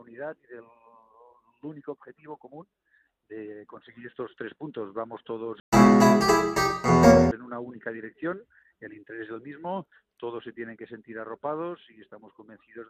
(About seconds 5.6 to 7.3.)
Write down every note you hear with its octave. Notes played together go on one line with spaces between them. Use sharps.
C#2 B2 E4 G#4
E4 G#4
G4
E4 G#4
D#4 G4
E2 B2
A#3 C#4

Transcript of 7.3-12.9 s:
en una única dirección, el interés es el mismo, todos se tienen que sentir arropados y estamos convencidos